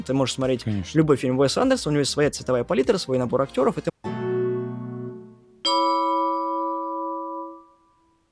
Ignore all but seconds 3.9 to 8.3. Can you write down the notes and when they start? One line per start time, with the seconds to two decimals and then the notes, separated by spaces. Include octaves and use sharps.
4.04 B2 F#3 A3 F#4 A5
5.65 E4 C#5 B5 D6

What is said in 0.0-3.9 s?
Ты можешь смотреть Конечно. любой фильм Уэса Андерсона, у него есть своя цветовая палитра, свой набор актеров, и ты